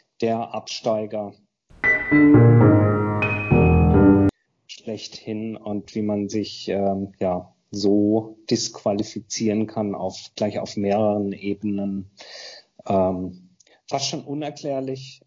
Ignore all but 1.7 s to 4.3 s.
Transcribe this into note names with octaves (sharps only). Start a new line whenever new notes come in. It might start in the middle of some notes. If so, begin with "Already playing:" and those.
B6
D3
A#2
G#2
D#7
E1
G2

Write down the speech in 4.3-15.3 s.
schlechthin und wie man sich ähm, ja so disqualifizieren kann auf gleich auf mehreren Ebenen. Ähm, fast schon unerklärlich.